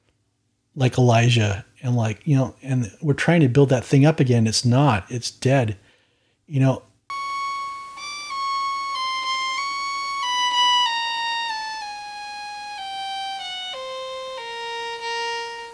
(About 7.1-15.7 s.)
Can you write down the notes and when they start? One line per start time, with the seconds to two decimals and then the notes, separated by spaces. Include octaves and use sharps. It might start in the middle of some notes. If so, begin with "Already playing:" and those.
Already playing: C#6
7.99 D6
8.30 C#6
8.95 C6
9.26 C6
9.58 C#6
10.23 B5
10.54 B5
10.85 A#5
11.50 A5
11.81 G#5
12.78 G5
13.41 F#5
13.74 C5
14.37 A#4
15.02 A#4